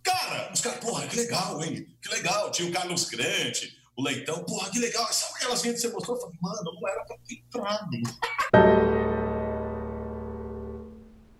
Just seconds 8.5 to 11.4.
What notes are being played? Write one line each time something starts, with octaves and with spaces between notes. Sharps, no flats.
D1 F#3 G3 A4 D#5 G6